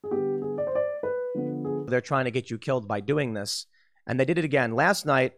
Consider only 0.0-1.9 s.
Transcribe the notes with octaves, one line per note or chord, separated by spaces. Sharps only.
G#4
D3 G3 B3 G4
G#4
D5
C5
D5
B4
D3 F3 B3
G#4